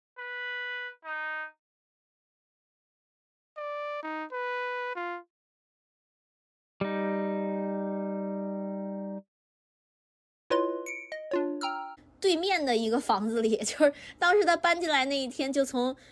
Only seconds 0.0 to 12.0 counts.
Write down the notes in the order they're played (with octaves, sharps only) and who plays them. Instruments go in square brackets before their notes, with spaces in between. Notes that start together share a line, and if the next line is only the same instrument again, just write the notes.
[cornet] B4
D#4
[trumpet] D5
D#4
B4
F4
[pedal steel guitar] G3 D#4
[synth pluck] E4 F4 B4 C#5 D#5 C6
C#7 D7
D#5
D4 F4 C#5
G5 A#5 E6 F6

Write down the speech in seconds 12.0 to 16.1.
对面的一个房子里， 就是当时他搬进来那一天，就从